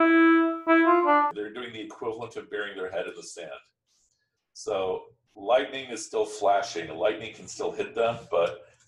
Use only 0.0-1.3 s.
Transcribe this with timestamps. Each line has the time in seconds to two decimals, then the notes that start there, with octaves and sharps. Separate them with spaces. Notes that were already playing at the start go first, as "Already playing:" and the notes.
Already playing: E4
0.68 E4
0.86 F4
1.06 D4